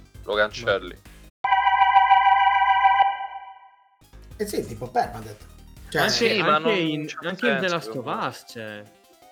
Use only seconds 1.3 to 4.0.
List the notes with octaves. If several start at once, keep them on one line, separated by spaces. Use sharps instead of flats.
G5 B5